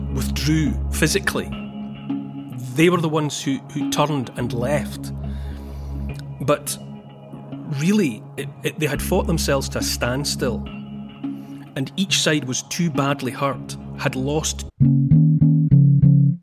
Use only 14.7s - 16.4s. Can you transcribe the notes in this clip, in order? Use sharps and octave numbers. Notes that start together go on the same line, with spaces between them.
C#3 A#3 C#4
D#3 A#3 C#4
D#3 A#3 C#4
C#3 F3 C#4
C#3 F3 C#4